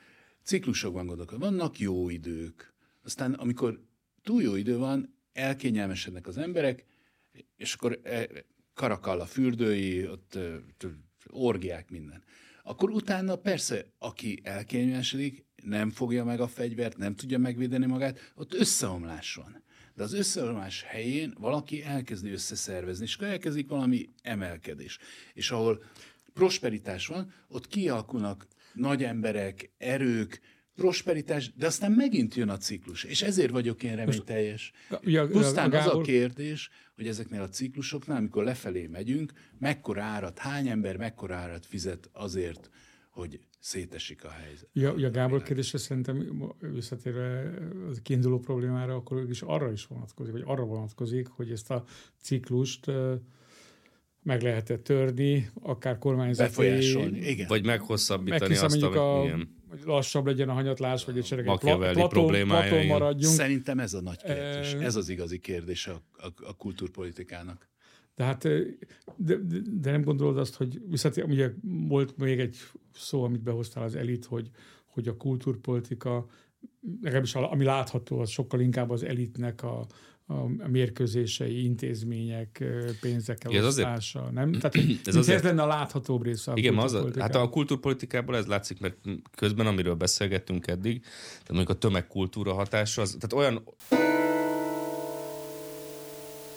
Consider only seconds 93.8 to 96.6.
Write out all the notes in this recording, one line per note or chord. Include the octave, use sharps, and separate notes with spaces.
D3 D#4 E4 B4